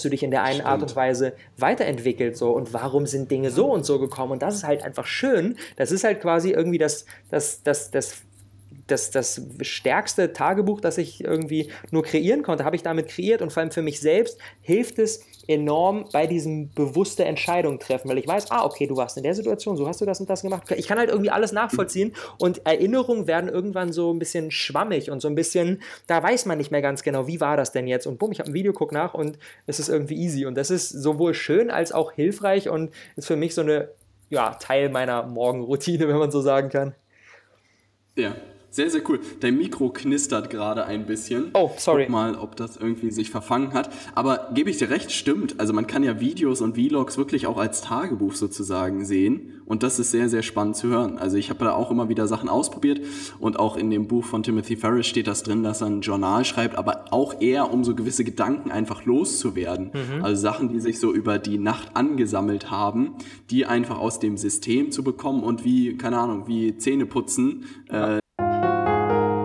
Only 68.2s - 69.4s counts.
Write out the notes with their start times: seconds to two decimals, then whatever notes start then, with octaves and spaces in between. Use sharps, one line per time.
68.39 G#2 F4
68.63 F3 F#4
68.86 G#2 G#4
69.10 G#2 A#4